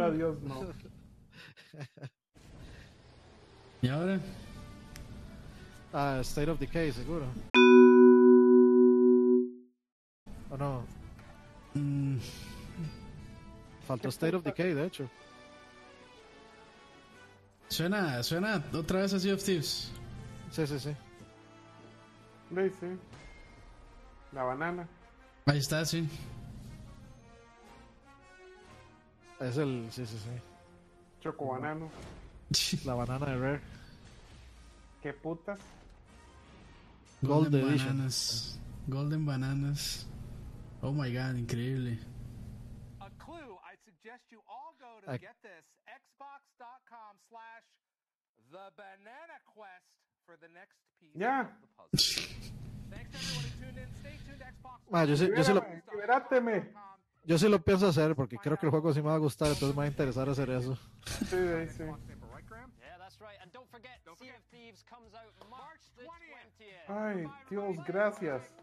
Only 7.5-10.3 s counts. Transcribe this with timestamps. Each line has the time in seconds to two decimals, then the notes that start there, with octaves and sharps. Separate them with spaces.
7.54 B3 F#4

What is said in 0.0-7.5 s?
a Dios, no. ¿Y ahora? Ah, State of Decay, seguro.